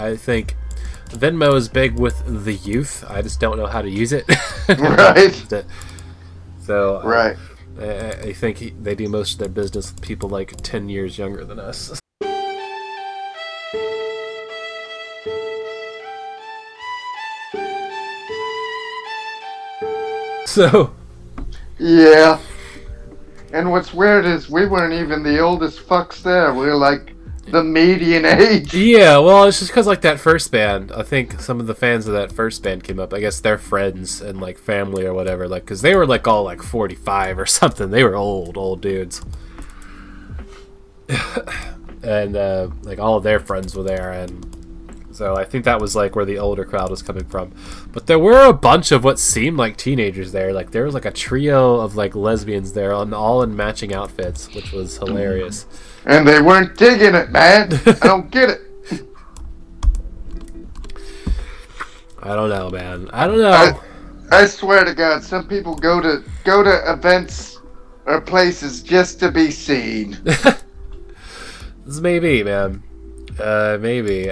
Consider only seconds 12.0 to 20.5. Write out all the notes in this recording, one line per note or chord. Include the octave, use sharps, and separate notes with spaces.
G4 G5
A5
G5
E5
A4
E5
E5
A4 E5
E5
G5
A5
B5
A5
G4 G5
A5
A4 B5
A5
G5
A4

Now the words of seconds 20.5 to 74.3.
So Yeah. And what's weird is we weren't even the oldest fucks there. We were like the median age. yeah, well, it's just because like that first band. I think some of the fans of that first band came up. I guess their friends and like family or whatever. Like because they were like all like forty five or something. They were old, old dudes. and uh, like all of their friends were there, and so I think that was like where the older crowd was coming from. But there were a bunch of what seemed like teenagers there. Like there was like a trio of like lesbians there, on all in matching outfits, which was hilarious. Mm. And they weren't digging it, man. I don't get it. I don't know, man. I don't know. I, I swear to God, some people go to go to events or places just to be seen. This may be, man. Uh, maybe.